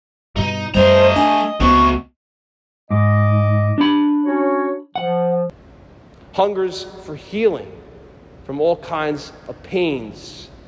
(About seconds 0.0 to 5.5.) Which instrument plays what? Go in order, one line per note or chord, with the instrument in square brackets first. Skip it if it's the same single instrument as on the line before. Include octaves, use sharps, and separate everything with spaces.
[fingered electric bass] G2 B2 [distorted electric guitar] D#4
[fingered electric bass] F#2 G3 [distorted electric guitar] A3 A#5 [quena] C5 [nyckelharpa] D#5
[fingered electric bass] D4 [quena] G#5
[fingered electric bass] C#2 B3 C4 [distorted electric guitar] A3 F#4 [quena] C#6
[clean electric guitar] G#2 [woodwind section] D#5 D6
[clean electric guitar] D4 B5
[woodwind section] C#4 F#4 C#5
[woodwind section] F3 [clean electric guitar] F#5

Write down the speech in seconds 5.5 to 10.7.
Hungers for healing from all kinds of pains